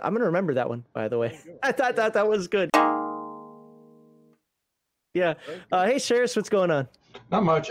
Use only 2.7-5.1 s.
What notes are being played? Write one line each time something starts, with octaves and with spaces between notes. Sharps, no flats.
D#3 G#3 A#3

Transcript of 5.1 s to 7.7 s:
Yeah. Uh, hey, Sheriff, what's going on? Not much.